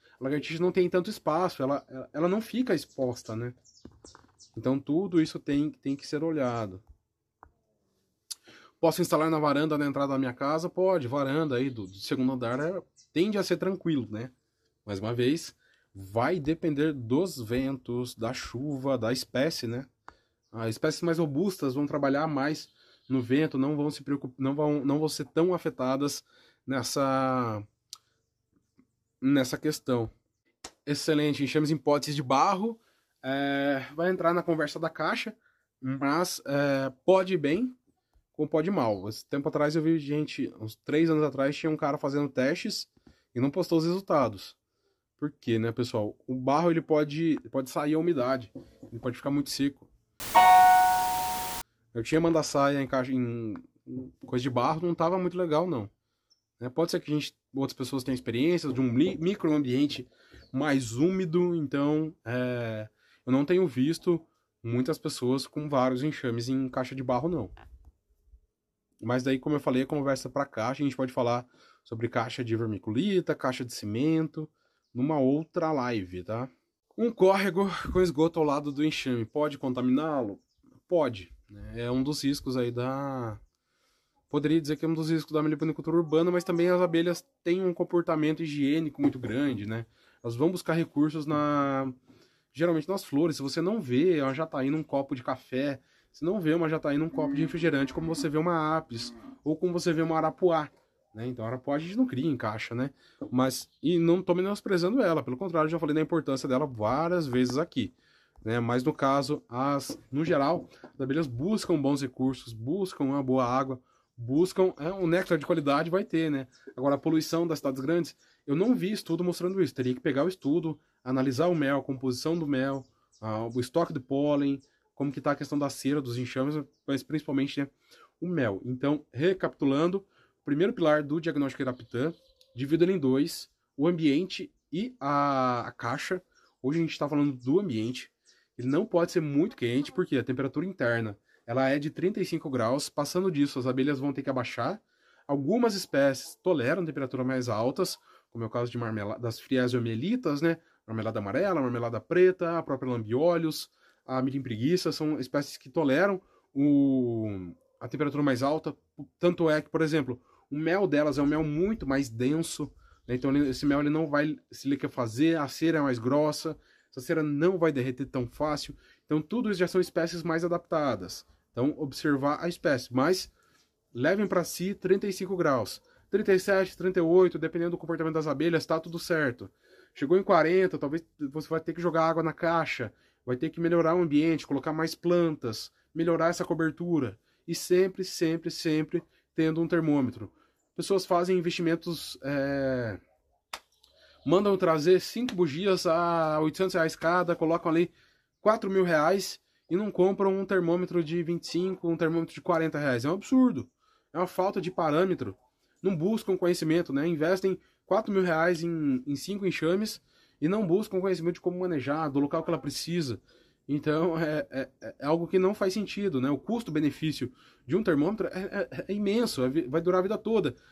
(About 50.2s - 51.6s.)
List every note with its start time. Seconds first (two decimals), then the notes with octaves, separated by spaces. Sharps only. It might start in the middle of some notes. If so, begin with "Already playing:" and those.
50.34 F#5 A#5 C#6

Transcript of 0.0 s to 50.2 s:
a lagartixa não tem tanto espaço, ela, ela não fica exposta, né? Então tudo isso tem, tem que ser olhado. Posso instalar na varanda na entrada da minha casa? Pode, varanda aí do, do segundo andar é, tende a ser tranquilo, né? Mais uma vez, vai depender dos ventos, da chuva, da espécie, né? As espécies mais robustas vão trabalhar mais no vento, não vão se preocupar, não vão, não vão ser tão afetadas nessa nessa questão. Excelente, enxames em potes de barro. É, vai entrar na conversa da caixa, mas é, pode bem como pode mal. Esse tempo atrás eu vi gente, uns três anos atrás, tinha um cara fazendo testes e não postou os resultados. Por quê, né, pessoal? O barro ele pode, pode sair a umidade, ele pode ficar muito seco.